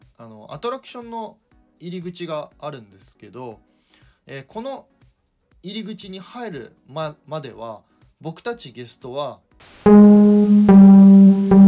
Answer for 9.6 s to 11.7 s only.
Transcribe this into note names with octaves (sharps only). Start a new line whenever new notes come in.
G#3
G3
G3